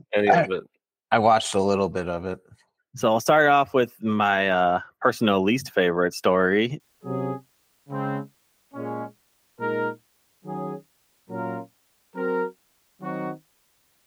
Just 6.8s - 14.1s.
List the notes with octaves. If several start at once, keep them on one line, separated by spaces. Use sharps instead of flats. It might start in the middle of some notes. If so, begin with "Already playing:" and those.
C3 F#3 C#4 G#4
C#3 G#3 C4
A#2 G#3 C#4
A#2 G#3 D#4 A#4
D#3 F#3 C#4 G#4
A#2 F#3 C#4 F4 A#4
F#3 C4 F#4 A#4
D#3 F#3 C4 D#4 F#4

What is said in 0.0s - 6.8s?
any of it. I watched a little bit of it. So I'll start off with my uh, personal least favorite story.